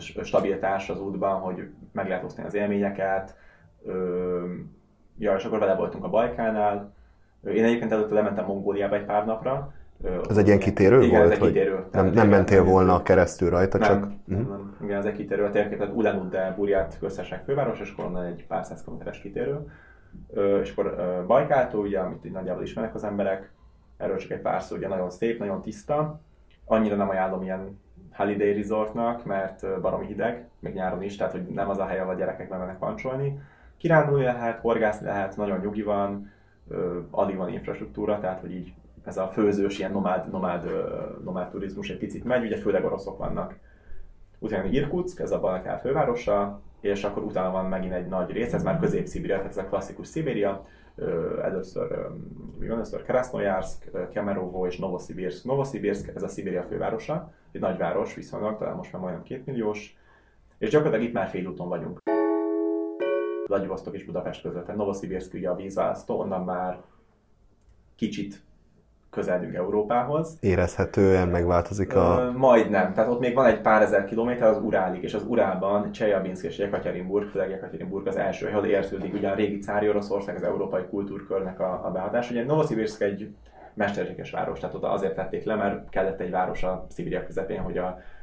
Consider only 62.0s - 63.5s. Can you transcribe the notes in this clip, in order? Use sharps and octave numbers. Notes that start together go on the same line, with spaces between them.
E4 G#4 C#5 E5 G#5
F4 G#4 C#5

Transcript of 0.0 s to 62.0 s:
stabilitás az útban, hogy meg lehet osztani az élményeket. Ö, ja, és akkor vele voltunk a Bajkánál. Én egyébként előtte lementem Mongóliába egy pár napra, ez egy ilyen kitérő igen, volt? ez egy kitérő. Nem, nem mentél volna keresztül rajta, nem, csak... Nem, uh-huh. nem, igen, ez egy kitérő a térkép, tehát Ulan Ude Burját köztársaság főváros, és akkor onnan egy pár száz kilométeres kitérő. És akkor Bajkától, ugye, amit így nagyjából ismernek az emberek, erről csak egy pár szó, ugye nagyon szép, nagyon tiszta. Annyira nem ajánlom ilyen holiday resortnak, mert baromi hideg, még nyáron is, tehát hogy nem az a hely, ahol a gyerekek mennek pancsolni. Kirándulni lehet, horgászni lehet, nagyon nyugi van, alig van infrastruktúra, tehát hogy így ez a főzős, ilyen nomád, nomád, nomád turizmus egy picit megy, ugye főleg oroszok vannak. Utána Irkutsk, ez a Balkán fővárosa, és akkor utána van megint egy nagy rész, ez már közép-szibéria, tehát ez a klasszikus Szibéria, először, mi van, először Krasnojarsk, Kemerovo és Novosibirsk. Novosibirsk, ez a Szibéria fővárosa, egy nagyváros viszonylag, talán most már majdnem két milliós, és gyakorlatilag itt már félúton vagyunk,